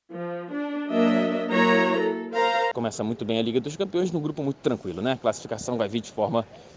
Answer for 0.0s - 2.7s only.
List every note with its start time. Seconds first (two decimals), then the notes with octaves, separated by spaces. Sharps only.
0.12 F3
0.52 D4
0.89 F#3 A#3 D4 D#5 E5
1.51 F#3 A#3 E4 C#5 A#5
1.99 A4
2.32 A#4 C5 F5 A#5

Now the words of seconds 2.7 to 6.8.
Começa muito bem a Liga dos Campeões num grupo muito tranquilo, né? A classificação vai vir de forma